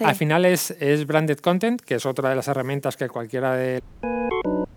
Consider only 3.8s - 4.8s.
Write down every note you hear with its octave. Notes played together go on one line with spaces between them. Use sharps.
A#3 B4 G#5
F#4 A4 C6 C#6
F#3 D4 D#4 B4